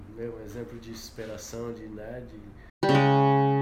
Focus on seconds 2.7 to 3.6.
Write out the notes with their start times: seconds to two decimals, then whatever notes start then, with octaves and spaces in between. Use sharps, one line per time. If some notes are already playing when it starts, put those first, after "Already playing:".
2.83 G3
2.89 C#3
2.95 G#3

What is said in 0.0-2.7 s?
meu, um exemplo de inspiração, de, né, de